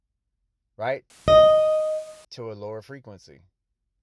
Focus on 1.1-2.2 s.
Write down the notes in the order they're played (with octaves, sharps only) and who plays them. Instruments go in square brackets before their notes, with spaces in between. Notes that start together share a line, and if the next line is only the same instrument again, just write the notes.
[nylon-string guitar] D#5